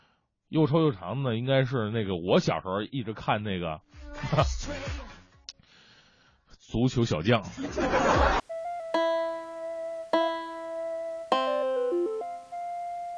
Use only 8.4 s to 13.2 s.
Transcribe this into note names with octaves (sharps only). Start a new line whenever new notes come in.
E5
F5
E5
E4 E5
E4 E5
F5
E5
C4 E5
D5
C5
B4
F4
A4
F5
F5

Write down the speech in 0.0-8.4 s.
又臭又长的应该是那个我小时候一直看那个足球小将。